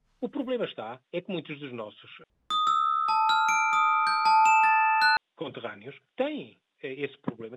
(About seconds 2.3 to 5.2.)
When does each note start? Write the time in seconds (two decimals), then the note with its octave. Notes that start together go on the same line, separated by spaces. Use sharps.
2.50 D#6
2.67 E6
3.08 A5
3.29 F6
3.49 D7
3.73 D#6
4.07 G6
4.25 A5
4.46 E7
4.64 A6
5.02 F#6